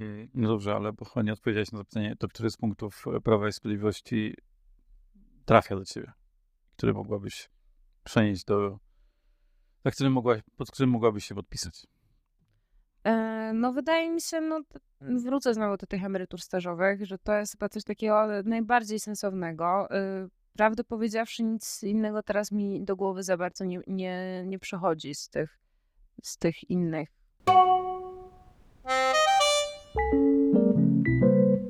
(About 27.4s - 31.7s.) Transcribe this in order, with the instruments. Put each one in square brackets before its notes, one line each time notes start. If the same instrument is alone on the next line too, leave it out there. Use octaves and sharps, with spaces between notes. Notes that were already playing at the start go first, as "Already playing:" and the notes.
[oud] F#4
[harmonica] C4
D#5
G5
D5
[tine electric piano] C2 A4 G#5 B6
C#4 A4
G3 A3 B3 G#4 A#4 D5
C#3 F3 A3 C#4
B1 B2 C4 E4 B6
C#3 G3 A#3 B4 C5